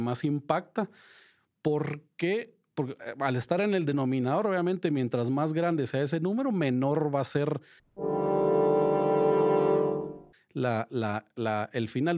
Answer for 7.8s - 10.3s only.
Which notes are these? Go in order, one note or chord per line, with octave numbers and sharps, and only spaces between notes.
D#2 D3 F3 G3 G4 A4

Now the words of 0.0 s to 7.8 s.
más impacta. Porque, porque eh, al estar en el denominador, obviamente, mientras más grande sea ese número, menor va a ser